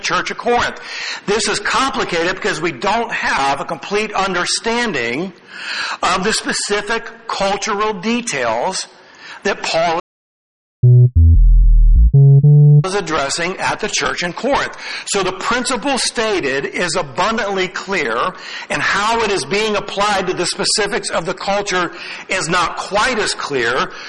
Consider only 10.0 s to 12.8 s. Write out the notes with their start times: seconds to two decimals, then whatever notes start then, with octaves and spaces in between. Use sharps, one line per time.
10.83 B2
11.16 E2
11.35 E1
11.64 D#1
11.96 A1
12.14 C#3
12.43 D3